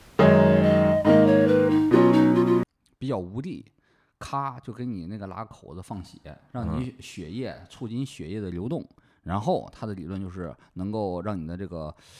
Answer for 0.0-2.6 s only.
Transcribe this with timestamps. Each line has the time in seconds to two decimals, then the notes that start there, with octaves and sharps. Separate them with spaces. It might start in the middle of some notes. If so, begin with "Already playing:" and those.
0.19 F#2 D#3 G#3 D#4 C#5
0.63 D#5
1.05 G#2 D#3 A#3 D#5
1.27 C#5
1.48 B4
1.70 D#4
1.91 B2 F#3 C#4 F4
2.13 D#4
2.35 F4
2.46 F4